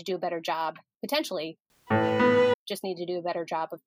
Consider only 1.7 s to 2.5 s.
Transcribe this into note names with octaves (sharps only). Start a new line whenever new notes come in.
A2 B4
B3